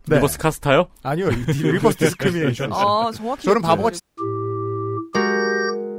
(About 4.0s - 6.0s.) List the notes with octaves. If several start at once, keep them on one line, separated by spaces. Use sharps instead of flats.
A2 G4
G#3 F#4 G4 A#4 G6 A#6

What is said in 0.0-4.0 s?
네. reverse 카스타요? 아니요, reverse discrimination. 아, 정확히. 저는 바보같이.